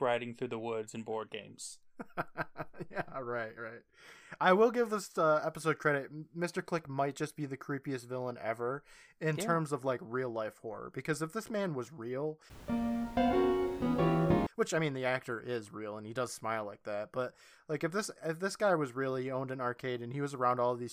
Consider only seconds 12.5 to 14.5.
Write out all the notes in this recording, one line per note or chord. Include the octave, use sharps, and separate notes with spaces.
A#3 D5
B3 C5 F5 F#5
C#4 F#4 A#4
E3 B3 C#4
E3 F4 G4 C#5
G#3 A#3 C#4 D#4 F4